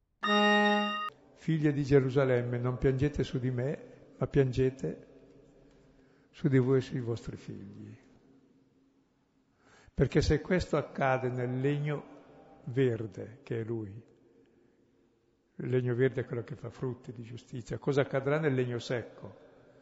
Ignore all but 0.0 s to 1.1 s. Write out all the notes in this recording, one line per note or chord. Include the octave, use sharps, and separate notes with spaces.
G#3 D#6 A#6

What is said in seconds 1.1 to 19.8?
Figlie di Gerusalemme, non piangete su di me, ma piangete su di voi e sui vostri figli. Perché se questo accade nel legno verde, che è lui, il legno verde è quello che fa frutti di giustizia, cosa accadrà nel legno secco,